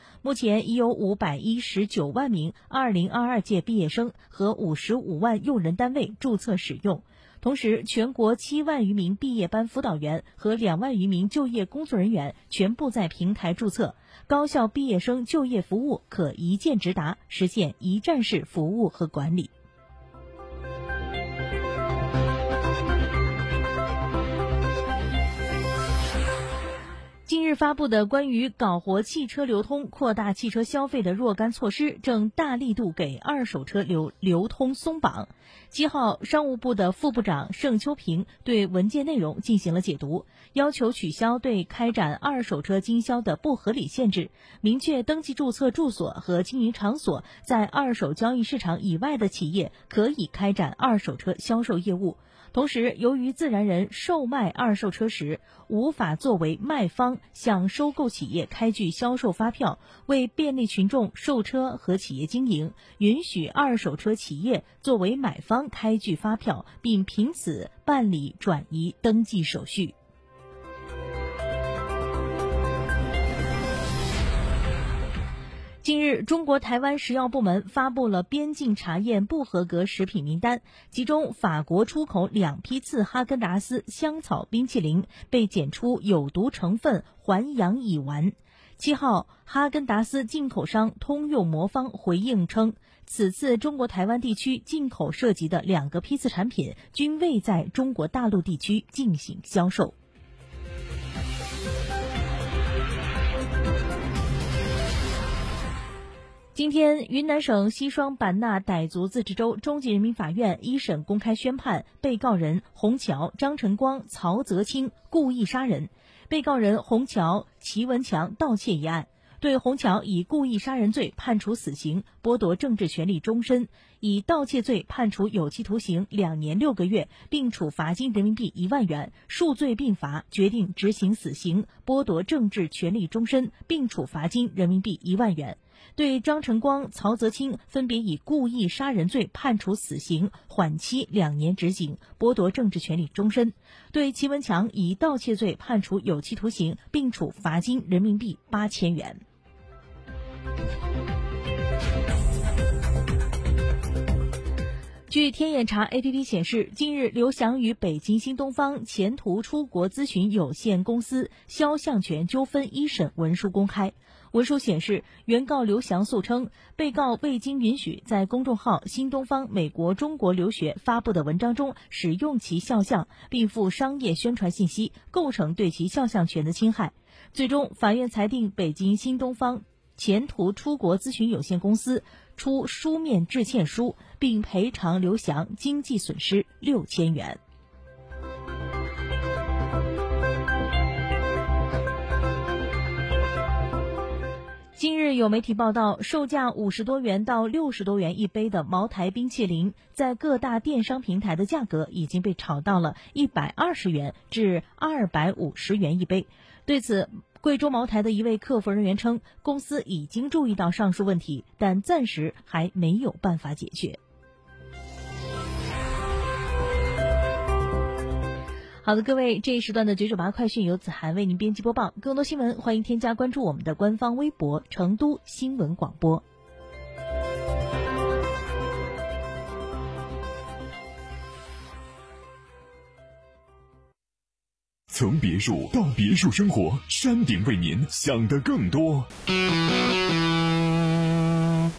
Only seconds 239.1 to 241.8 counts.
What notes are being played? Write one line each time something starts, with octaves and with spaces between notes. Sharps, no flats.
F#3
E3
F#3 B3
F#3
E3